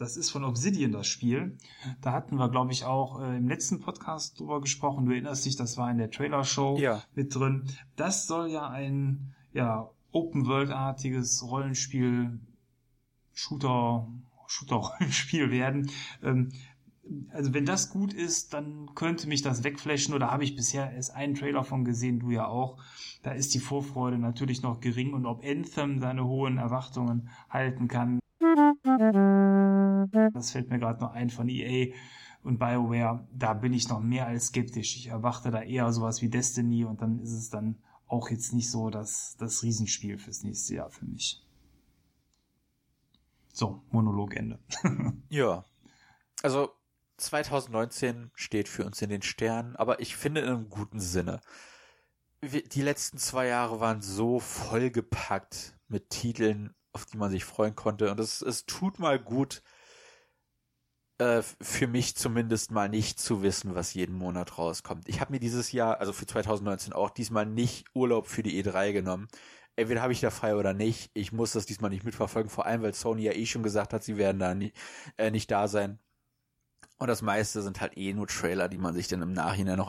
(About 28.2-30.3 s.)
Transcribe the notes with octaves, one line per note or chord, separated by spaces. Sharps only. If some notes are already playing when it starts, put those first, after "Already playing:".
E4
D4
C4
A3
G3
A3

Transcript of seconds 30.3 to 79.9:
das fällt mir gerade noch ein von EA und BioWare, da bin ich noch mehr als skeptisch. Ich erwarte da eher sowas wie Destiny und dann ist es dann auch jetzt nicht so das, das Riesenspiel fürs nächste Jahr für mich. So, Monologende. ja. Also 2019 steht für uns in den Sternen, aber ich finde in einem guten Sinne. Die letzten zwei Jahre waren so vollgepackt mit Titeln, auf die man sich freuen konnte. Und es, es tut mal gut, äh, für mich zumindest mal nicht zu wissen, was jeden Monat rauskommt. Ich habe mir dieses Jahr, also für 2019 auch, diesmal nicht Urlaub für die E3 genommen. Entweder habe ich da frei oder nicht. Ich muss das diesmal nicht mitverfolgen, vor allem weil Sony ja eh schon gesagt hat, sie werden da nie, äh, nicht da sein. Und das meiste sind halt eh nur Trailer, die man sich dann im Nachhinein noch